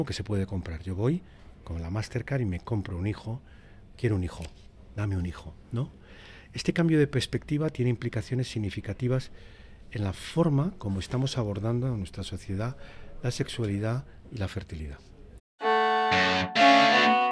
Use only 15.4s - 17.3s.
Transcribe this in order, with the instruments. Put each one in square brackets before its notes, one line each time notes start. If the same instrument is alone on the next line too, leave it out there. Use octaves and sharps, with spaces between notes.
[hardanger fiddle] A3 F#5
[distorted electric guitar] F#2
[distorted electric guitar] A3 D4 [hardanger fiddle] C#4 F5
[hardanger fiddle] B3 F#4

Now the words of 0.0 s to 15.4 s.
que se puede comprar. Yo voy con la Mastercard y me compro un hijo, quiero un hijo, dame un hijo, ¿no? Este cambio de perspectiva tiene implicaciones significativas en la forma como estamos abordando en nuestra sociedad la sexualidad y la fertilidad.